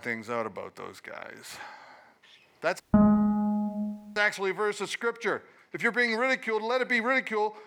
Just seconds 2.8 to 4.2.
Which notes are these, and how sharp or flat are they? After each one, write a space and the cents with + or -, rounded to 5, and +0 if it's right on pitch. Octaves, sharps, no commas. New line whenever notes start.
G#3 +15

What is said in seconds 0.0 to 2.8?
things out about those guys. That's